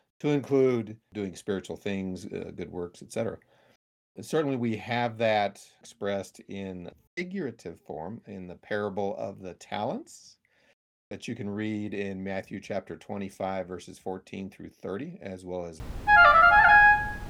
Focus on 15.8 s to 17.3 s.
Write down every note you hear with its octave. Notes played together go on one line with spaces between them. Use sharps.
G#5
F5
D5
E5
F5
G#5
A5
F5
G#5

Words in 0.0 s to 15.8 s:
to include doing spiritual things uh, good works etc certainly we have that expressed in figurative form in the parable of the talents that you can read in Matthew chapter 25 verses 14 through 30 as well as